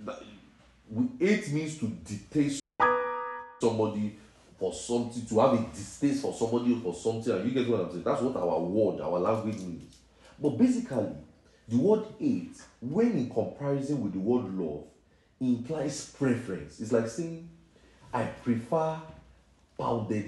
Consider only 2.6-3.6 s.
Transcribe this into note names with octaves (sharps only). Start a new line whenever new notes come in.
B4 A#5 D6 D#6 G#6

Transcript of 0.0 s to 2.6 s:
uh, hate means to detest